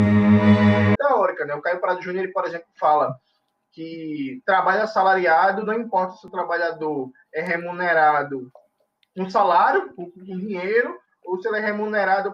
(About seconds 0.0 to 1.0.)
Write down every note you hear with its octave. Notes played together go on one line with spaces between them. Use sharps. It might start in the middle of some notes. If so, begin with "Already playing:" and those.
Already playing: G#2 G#3
B4